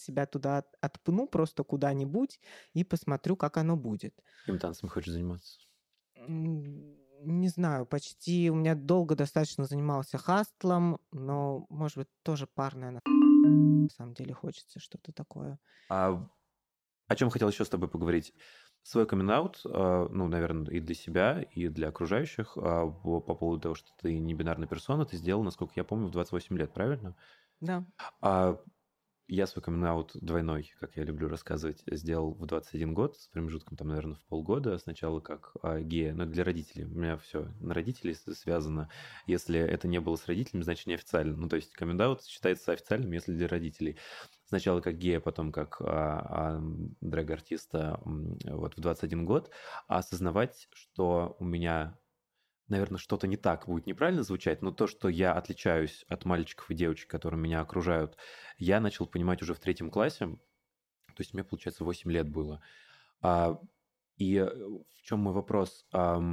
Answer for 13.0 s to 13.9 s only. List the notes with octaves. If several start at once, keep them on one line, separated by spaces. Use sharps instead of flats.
C4 D4
D4
D#3